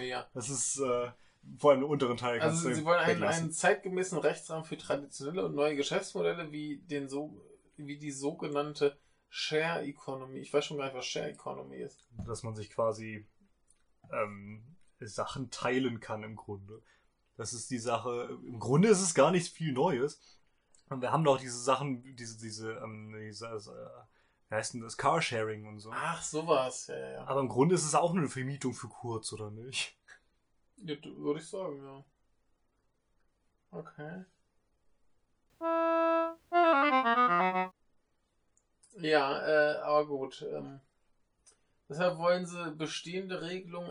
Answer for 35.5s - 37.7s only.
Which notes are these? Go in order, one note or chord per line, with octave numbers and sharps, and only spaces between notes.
E4
F4
E4
C#4
D4
C4
A#3
B3
F3
F#3
F#3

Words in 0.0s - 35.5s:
Ja. Das ist äh, vor allem im unteren Teil. Also sie wollen einen, einen zeitgemäßen Rechtsrahmen für traditionelle und neue Geschäftsmodelle wie den so wie die sogenannte Share Economy. Ich weiß schon gar nicht, was Share Economy ist. dass man sich quasi ähm, Sachen teilen kann im Grunde. Das ist die Sache. Im Grunde ist es gar nicht viel Neues. Und wir haben doch diese Sachen, diese, diese, ähm, diese wie heißt denn das? Carsharing und so. Ach, sowas, ja, ja, ja. Aber im Grunde ist es auch nur eine Vermietung für kurz, oder nicht? Ja Würde ich sagen, ja. Okay.